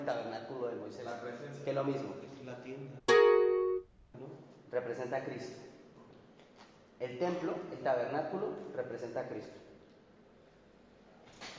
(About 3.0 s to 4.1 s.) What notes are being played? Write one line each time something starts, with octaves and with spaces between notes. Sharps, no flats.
F#4 G#4 A#4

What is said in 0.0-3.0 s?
tabernáculo de Moisés. Que es lo mismo. La tienda,